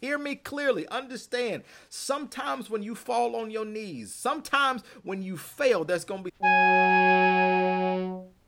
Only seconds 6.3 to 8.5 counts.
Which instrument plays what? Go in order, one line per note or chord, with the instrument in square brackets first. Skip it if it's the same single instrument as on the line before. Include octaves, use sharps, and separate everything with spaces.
[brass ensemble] F#3 [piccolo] G#5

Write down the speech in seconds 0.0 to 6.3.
Hear me clearly. Understand. Sometimes when you fall on your knees, sometimes when you fail, there's going to be